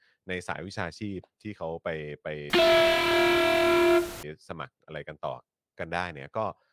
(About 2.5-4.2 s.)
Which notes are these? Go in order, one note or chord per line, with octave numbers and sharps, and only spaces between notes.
F4 E5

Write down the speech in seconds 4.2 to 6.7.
สมัครอะไรกันต่อกันได้เนี่ยก็